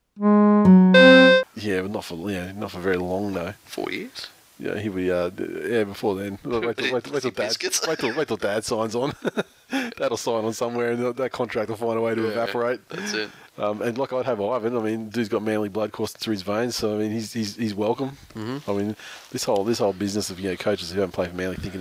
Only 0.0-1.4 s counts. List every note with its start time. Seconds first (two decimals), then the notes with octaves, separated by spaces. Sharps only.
0.19 G#3
0.65 F#3
0.94 C4 C5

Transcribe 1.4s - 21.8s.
yeah, but not for yeah, not for very long though. Four years. Yeah, he'll be. Uh, yeah, before then. Wait till, wait, till- wait till dad. Wait till, wait till dad signs on. That'll sign on somewhere, and that- contract will find a way to Yeah, evaporate. That's it. Um, and like I'd have Ivan. I mean, dude's got manly blood coursing through his veins, so I mean, he's he's, he's welcome. Mm-hmm. I mean, this whole this whole business of you know coaches who haven't played for Manly thinking